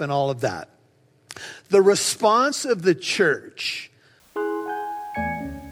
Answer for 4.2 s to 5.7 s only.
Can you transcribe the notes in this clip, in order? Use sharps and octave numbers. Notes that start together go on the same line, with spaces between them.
E4 G#4 C6 F#6
F#5 G#5 G6
E2 A3 D5 G#5 G#6 C#7
D2 C#4